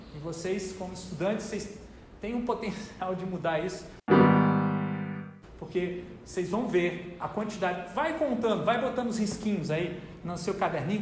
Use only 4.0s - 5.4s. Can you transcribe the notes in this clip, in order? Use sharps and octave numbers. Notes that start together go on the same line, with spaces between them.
G#2 D#3 G3 B3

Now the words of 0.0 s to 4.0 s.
E vocês, como estudantes, vocês têm um potencial de mudar isso,